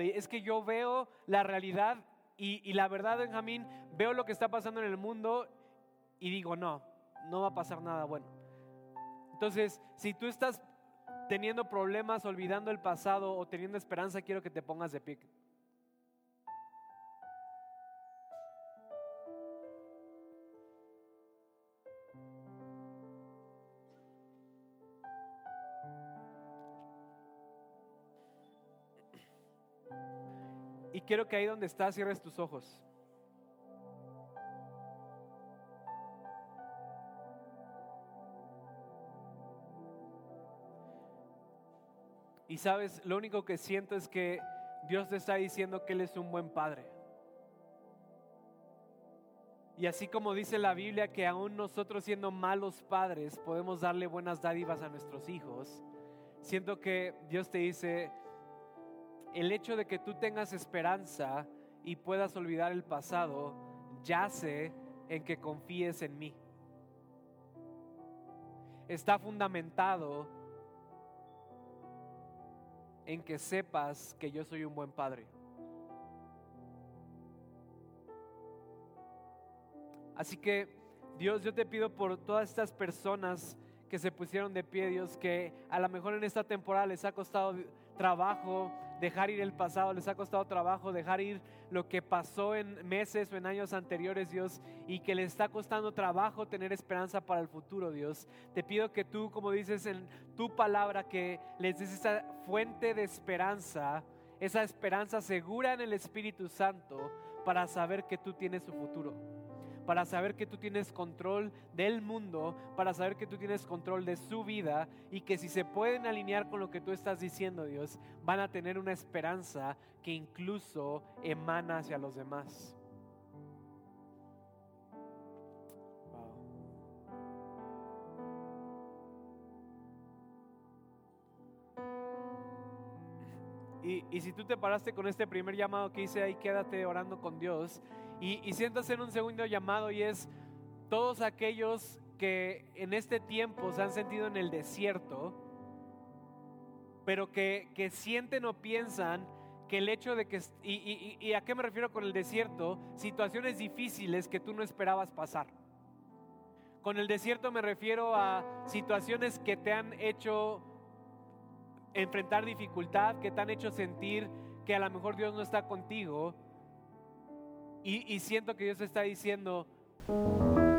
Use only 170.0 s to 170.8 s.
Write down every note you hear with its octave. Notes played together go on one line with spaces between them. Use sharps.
G#3
F#1
E2
E4